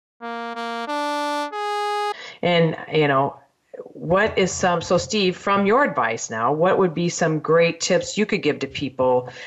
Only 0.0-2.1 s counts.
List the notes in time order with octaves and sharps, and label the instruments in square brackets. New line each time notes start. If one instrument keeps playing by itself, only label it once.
[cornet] A#3
A#3
D4
G#4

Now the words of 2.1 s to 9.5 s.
And you know what is some so steve from your advice now what would be some great tips you could give to people